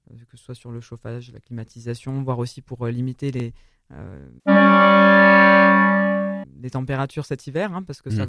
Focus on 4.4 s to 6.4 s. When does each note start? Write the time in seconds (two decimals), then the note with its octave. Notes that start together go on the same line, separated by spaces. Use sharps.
4.47 G3 C#4 D5